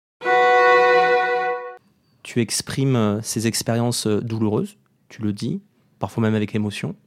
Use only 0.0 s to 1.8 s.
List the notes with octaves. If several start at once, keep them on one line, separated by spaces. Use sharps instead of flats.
F#4 B4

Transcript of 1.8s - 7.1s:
tu exprimes euh, ces expériences euh, douloureuses, tu le dis, parfois même avec émotion.